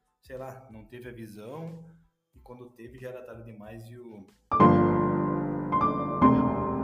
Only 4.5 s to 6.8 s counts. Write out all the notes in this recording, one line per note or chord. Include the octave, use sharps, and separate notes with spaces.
D6
G1 G2 F3 A#3 C6
C6
D6
E1 D2 C3 C6